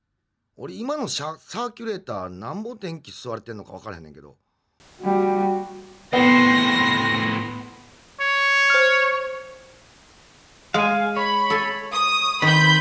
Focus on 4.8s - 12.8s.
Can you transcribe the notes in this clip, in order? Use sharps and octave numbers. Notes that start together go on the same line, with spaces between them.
G3 F#4
A2 B3 C4 C6 A#6
C#5
C5 F6
G#3 F5 G#5
C#5 B5
A4 G#5
D#6
D#3 C4 B4 B5 G6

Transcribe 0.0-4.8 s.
俺今のシャサーキュレーターなんぼ電気吸われてんのか分からへんねんけど。